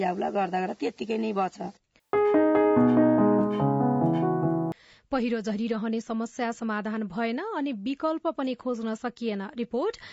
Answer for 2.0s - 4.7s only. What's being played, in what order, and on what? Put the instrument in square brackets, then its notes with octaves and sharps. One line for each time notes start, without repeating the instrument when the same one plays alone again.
[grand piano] G#4
D#4
G#4
B2
D#4
G#3
G#3
C#3
B3
E3
F#4
E3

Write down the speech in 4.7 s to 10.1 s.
पहिरो झरिरहने समस्या समाधान भएन अनि विकल्प पनि खोज्न सकिएन। रिपोर्ट